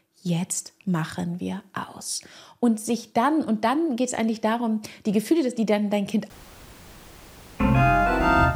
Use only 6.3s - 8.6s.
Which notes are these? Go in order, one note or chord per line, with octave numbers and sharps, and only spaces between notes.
C2 G#3 A3 C4 C#4
F#1 G3 D#4 F4 F5 G#5
D#3 C4 E4 F#4 B4 A5
E3 A#3 D#4 F5 A5
D#2 A#2